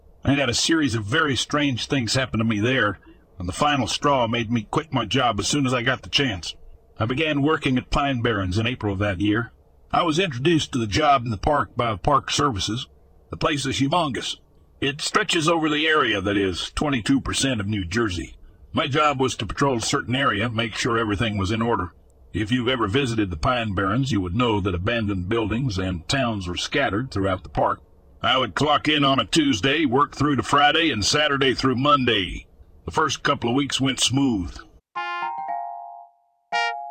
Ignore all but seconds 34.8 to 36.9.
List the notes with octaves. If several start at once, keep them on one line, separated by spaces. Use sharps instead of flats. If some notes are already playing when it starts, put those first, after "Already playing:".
F4 G#5 C6
G5 A#5
G5
F5 G#5
A#4 F5 G#5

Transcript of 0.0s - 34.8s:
I had a series of very strange things happen to me there, and the final straw made me quit my job as soon as I got the chance. I began working at Pine Barrens in April of that year. I was introduced to the job in the park by Park Services. The place is humongous. It stretches over the area that is 22% of New Jersey. My job was to patrol a certain area, make sure everything was in order. If you've ever visited the Pine Barrens, you would know that abandoned buildings and towns were scattered throughout the park. I would clock in on a Tuesday, work through to Friday, and Saturday through Monday. The first couple of weeks went smooth.